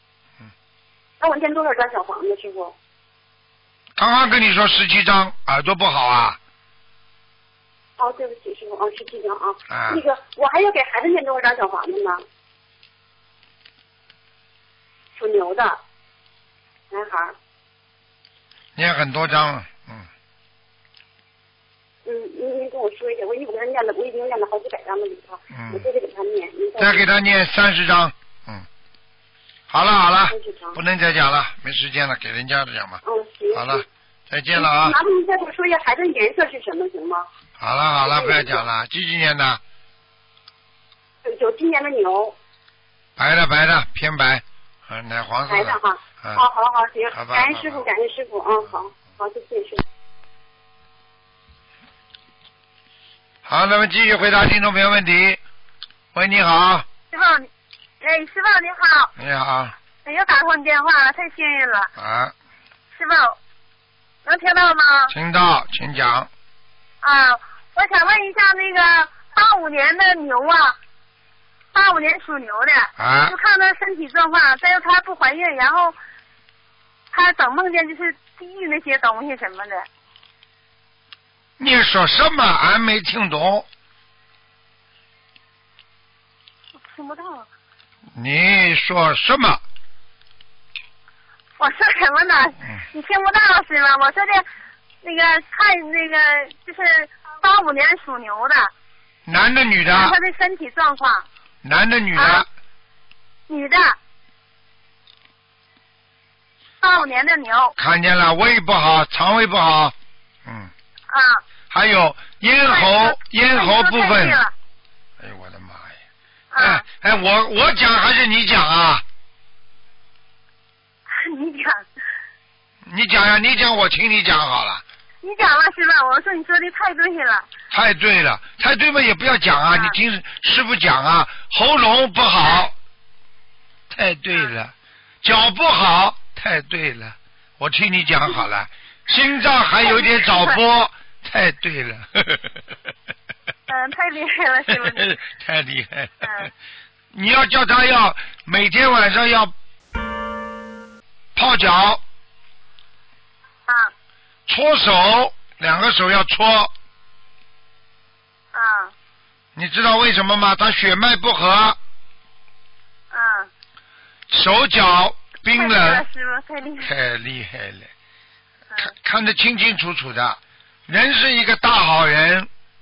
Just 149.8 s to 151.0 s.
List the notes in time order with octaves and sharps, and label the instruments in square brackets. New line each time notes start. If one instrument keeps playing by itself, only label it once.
[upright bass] A3 [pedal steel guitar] A#4 C5 D5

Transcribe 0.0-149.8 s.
嗯那我念多少张小房子，师傅？刚刚跟你说十七张，耳朵不好啊？哦，对不起，师傅，哦，十七张啊。啊那个，我还要给孩子念多少张小房子呢？属牛的男孩儿，念很多张了，您您跟我说一下，我一会儿给他念了，我已经念了好几百张了里头，嗯我接着给他念。您再给他念三十张，嗯。好了好了不能再讲了，没时间了，给人家讲吧。嗯，行。好了，再见了啊麻！烦您再给我说一下孩子的颜色是什么，行吗？好了好了，不要讲了，几几年的？九今年的牛，白的白的偏白，嗯，奶黄色白的哈。嗯好好好，行感恩师傅，感恩师傅，嗯，好，好，谢谢师傅。好，那么继续回答听众朋友问题。喂，你好，师傅，哎，师傅你好，你好，哎又打通你电话了，太幸运了，啊，师傅，能听到吗？听到，请讲。啊，我想问一下那个八五年的牛啊，八五年属牛的，啊。就看他身体状况，再有她不怀孕，然后她总梦见就是地狱那些东西什么的，你说什么？俺没听懂。我听不到。你说什么？我说什么呢？嗯你听不到是吗？我说的，那个看那个就是八五年属牛的，男的女的？他的身体状况，男的女的？啊女的，八五年的牛看见了，胃不好，肠胃不好，嗯，啊，还有咽喉咽喉部分。哎呦我的妈呀！啊哎，哎，我我讲还是你讲啊？你讲，你讲呀，你讲，我听你讲好了。你讲了是吧？我说你说的太对了，太对了，太对嘛也不要讲啊，啊你听师傅讲啊，喉咙不好，太对了，脚不好，太对了，我听你讲好了，心脏还有点早搏，太对了，嗯，太厉害了，师傅你， 太厉害了。嗯，你要叫他要每天晚上要